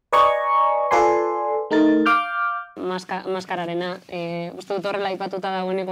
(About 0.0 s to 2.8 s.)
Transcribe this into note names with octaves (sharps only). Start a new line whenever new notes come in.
B4 D5 D#5 G#5 A#5 C#6
F4 A4 B4 D5 G#5 C6
A3 D#4 A#4 A6
F5 D6 F6 G6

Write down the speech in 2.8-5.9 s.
maska, maskararena. E, uste dut horrela ipatuta dagoeneko